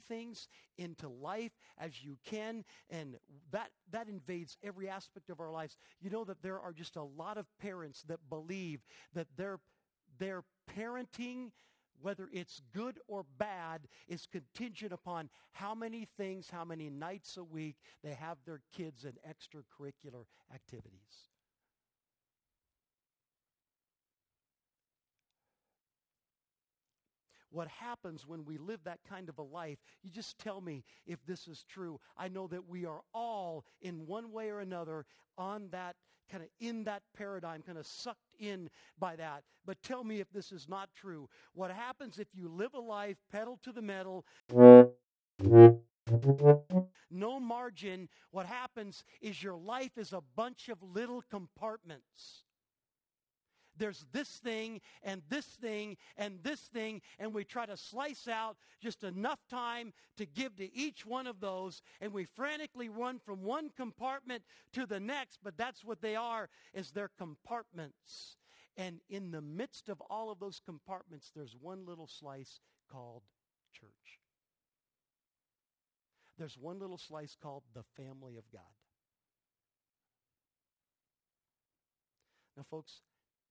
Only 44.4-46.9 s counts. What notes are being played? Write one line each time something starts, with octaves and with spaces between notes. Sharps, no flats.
B2
G2
A#2
A#2
C#3
D3
F#3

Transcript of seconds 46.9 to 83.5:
no margin? What happens is your life is a bunch of little compartments there's this thing and this thing and this thing, and we try to slice out just enough time to give to each one of those, and we frantically run from one compartment to the next, but that's what they are, is they're compartments. And in the midst of all of those compartments, there's one little slice called church. There's one little slice called the family of God. Now, folks,